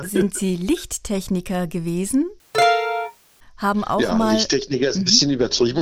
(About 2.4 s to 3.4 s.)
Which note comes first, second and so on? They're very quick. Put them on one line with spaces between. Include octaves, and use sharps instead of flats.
A4 F5 A#4